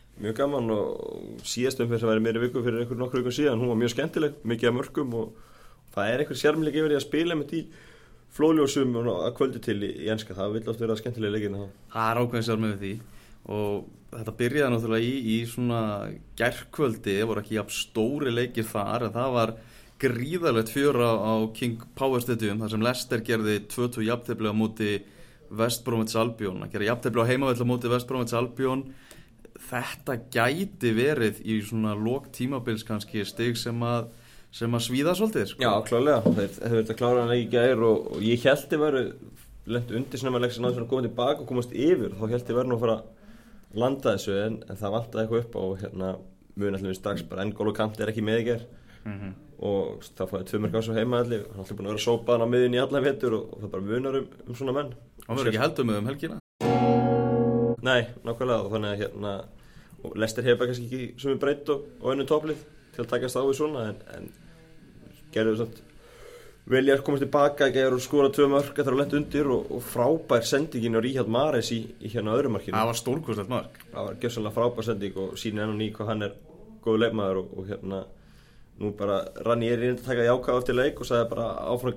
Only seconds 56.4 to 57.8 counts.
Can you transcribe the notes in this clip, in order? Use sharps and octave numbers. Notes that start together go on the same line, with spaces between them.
D#2 B2 A#3 C#4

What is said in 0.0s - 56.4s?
Mjög gaman og síðast umfyrir sem væri miðri viku fyrir einhver nokkur vikum síðan, hún var mjög skemmtileg, mikið af mörgum og það er einhver sérmleik yfir því að spila með því flóljósum að kvöldi til í, ennska, það vil oft vera skemmtileg leikina það. Það er ákveðin sérmleik við því og þetta byrjaði náttúrulega í, í svona gerðkvöldi, það voru ekki jafn stóri leikir þar en það var gríðalegt fjöra á King Power Stadium þar sem Leicester gerði 2-2 jafntefni á móti Vestbrómits Albjón að gera jafntefni á heimavell á móti Vestbrómits Albjón þetta gæti verið í svona lók tímabils kannski stig sem að sem að svíða svolítið sko. Já, klálega, þeir hefur verið að klára hann ekki gæðir og, og ég held að veru lengt undir sem að sem náttúrulega komið tilbaka og komast yfir. Þá held ég verið nú að fara landa þessu en, en það vantaði eitthvað upp og hérna mjög náttúrulega strax bara enn gólu kant er ekki með ekki mm -hmm. og það fæði tvö mörg á heima allir hann ætlaði búin að vera sópaðan á miðin í alla vettur og, og það bara munar um, um svona menn Það verður ekki heldur með um helgina?